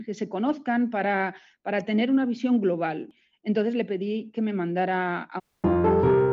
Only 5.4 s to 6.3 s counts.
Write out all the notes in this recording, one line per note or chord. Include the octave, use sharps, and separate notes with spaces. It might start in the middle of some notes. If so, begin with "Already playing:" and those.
F2 F4
G3 A4
C3 A#4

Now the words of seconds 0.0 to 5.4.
que se conozcan para, para tener una visión global. Entonces le pedí que me mandara a